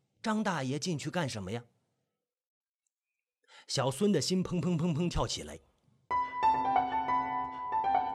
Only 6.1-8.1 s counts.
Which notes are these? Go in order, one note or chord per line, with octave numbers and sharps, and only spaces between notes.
B5
A5
A5
G5
F#5
A5
B5
A5
G5
F#5